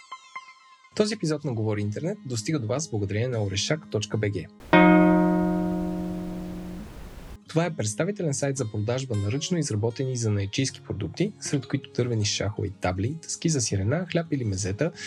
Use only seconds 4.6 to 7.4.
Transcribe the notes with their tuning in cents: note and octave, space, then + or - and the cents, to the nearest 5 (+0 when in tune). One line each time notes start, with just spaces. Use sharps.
F3 +45 D#4 +0